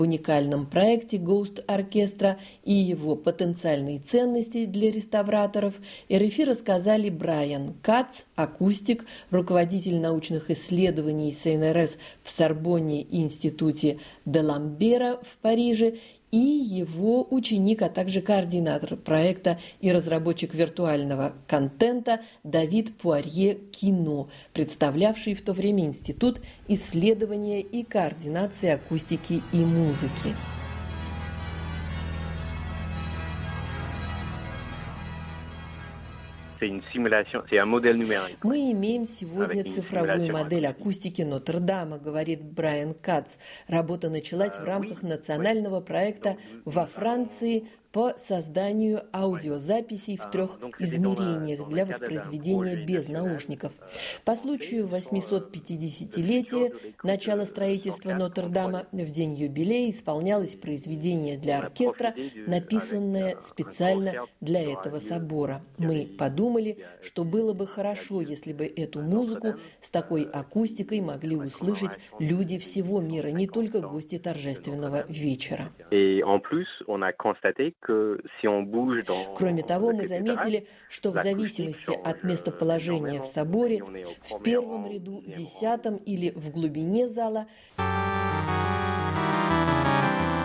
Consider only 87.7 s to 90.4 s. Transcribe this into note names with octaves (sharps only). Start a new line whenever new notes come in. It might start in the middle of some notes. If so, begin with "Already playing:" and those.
F#2 G4 A4
G3
F#2
D#3
F#2 F#4 G#4
G3
F#2
D#3
G3 E4 F#4
E3 D#4 F4
E2 D4 E4
C#3 D4 E4
G3 C#4 D#4
E3 C4 D4
E2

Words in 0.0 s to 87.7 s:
уникальном проекте проекте Ghost Оркестра и его потенциальные ценности для реставраторов РФИ рассказали Брайан Кац, акустик, руководитель научных исследований СНРС в Сорбонне и Институте Деламбера в Париже и его ученик, а также координатор проекта и разработчик виртуального контента Давид Пуарье Кино, представлявший в то время Институт исследования и координации акустики и музыки. Мы имеем сегодня цифровую модель акустики Нотр-Дама, говорит Брайан Кац. Работа началась в рамках национального проекта во Франции по созданию аудиозаписей в трех измерениях для воспроизведения без наушников. По случаю 850-летия начала строительства Нотр-Дама в день юбилея исполнялось произведение для оркестра, написанное специально для этого собора. Мы подумали, что было бы хорошо, если бы эту музыку с такой акустикой могли услышать люди всего мира, не только гости торжественного вечера. Кроме того, мы заметили, что в зависимости от местоположения в соборе, в первом ряду, десятом или в глубине зала,